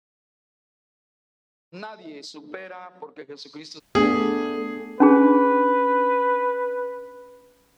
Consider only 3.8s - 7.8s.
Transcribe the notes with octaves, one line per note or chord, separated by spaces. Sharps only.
A3 B3 D4 G#4
C#4 D4 G#4 B4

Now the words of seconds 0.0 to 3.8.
Nadie supera porque Jesucristo